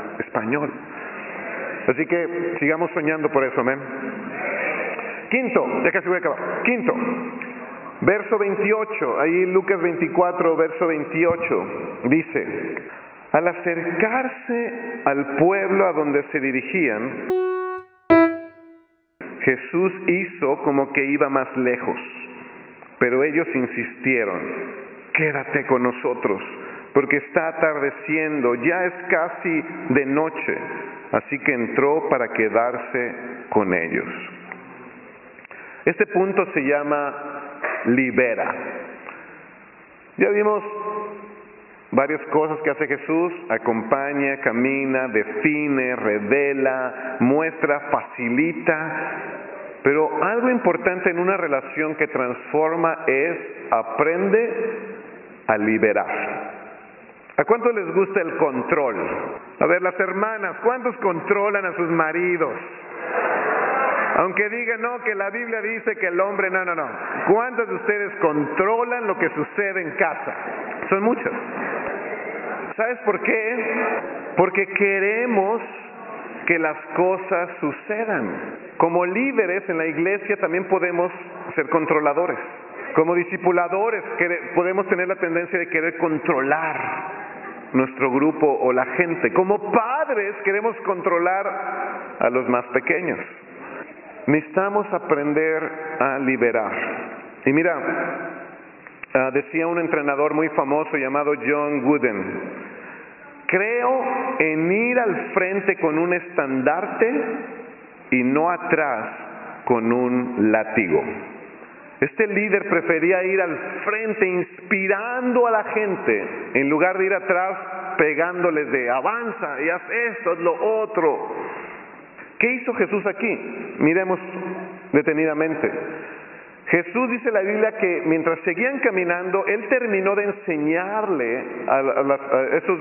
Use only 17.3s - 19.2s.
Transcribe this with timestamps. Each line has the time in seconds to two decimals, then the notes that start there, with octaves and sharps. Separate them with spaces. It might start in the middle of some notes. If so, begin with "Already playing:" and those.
Already playing: F#4
18.10 E4